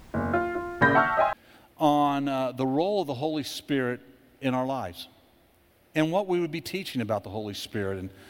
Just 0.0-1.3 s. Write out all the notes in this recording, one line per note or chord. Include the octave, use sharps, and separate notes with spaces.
F#1 E2
F4
F4
A#1 C#3 A#3 B5 G6 A#6
E5 F#5 A5 C#6 E6 F6
D#5 E5 G5 G#5 C6